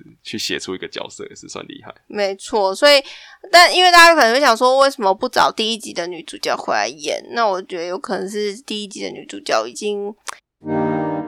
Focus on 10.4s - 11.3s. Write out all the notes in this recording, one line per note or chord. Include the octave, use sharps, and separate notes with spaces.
G2 D#3 G3 A#3 D#4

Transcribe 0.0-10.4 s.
去写出一个角色，也是算厉害。没错。所以，但因为大家可能会想说，为什么不找第一集的女主角回来演？那我觉得有可能是第一集的女主角已经